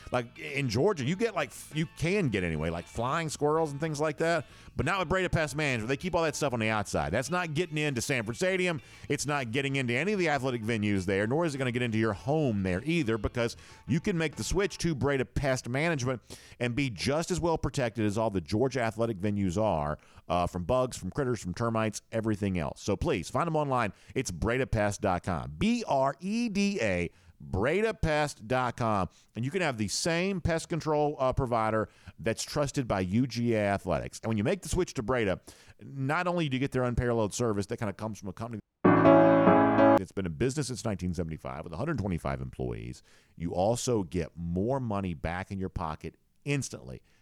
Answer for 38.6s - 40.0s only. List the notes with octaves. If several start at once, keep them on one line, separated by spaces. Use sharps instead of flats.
A1 A2 E3 D4 F#4
C#4 E4
A1 A2 E3 E4 G#4
C#4 E4